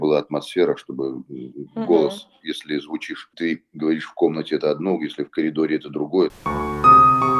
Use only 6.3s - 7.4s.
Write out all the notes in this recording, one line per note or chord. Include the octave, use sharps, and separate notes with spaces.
D2 C#6
C3 D#6
C3 C#6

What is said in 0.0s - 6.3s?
была атмосфера, чтобы mm-hmm. голос, если звучишь, ты говоришь в комнате это одно, если в коридоре это другое.